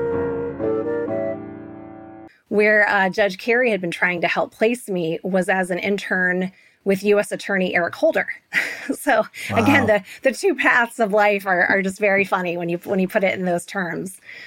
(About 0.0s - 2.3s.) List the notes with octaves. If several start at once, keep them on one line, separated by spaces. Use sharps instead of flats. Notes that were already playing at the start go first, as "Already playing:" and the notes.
Already playing: G1 F2 C#3 A#4
G1 F2 C#3
A2 E3 G3 D4 A4 C#5
C#5
A#4 D5
A2 E3 G3 D4 C#5 E5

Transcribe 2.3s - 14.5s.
where uh, Judge Carey had been trying to help place me was as an intern with U.S. Attorney Eric Holder. so wow. again, the the two paths of life are, are just very funny when you when you put it in those terms.